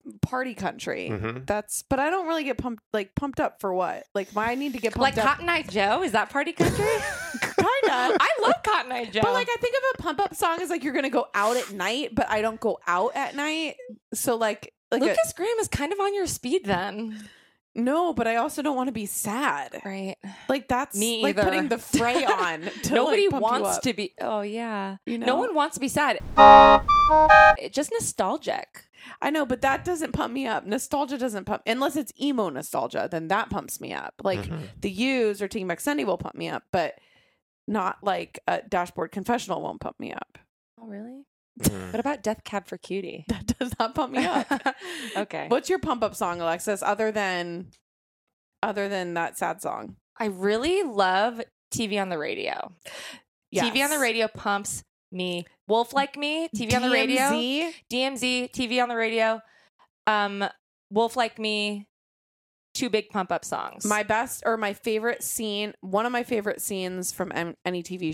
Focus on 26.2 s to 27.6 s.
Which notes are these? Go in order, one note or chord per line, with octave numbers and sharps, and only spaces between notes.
G#3 C#4 A#5 D#6
D6
D#4
D#5 G5 G#5